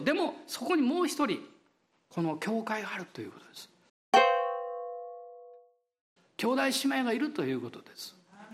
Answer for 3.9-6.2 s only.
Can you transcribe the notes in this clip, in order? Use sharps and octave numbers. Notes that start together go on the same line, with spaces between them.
B4 C5 F5 G5 C#6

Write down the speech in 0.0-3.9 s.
でもそこにもう一人この教会があるということです。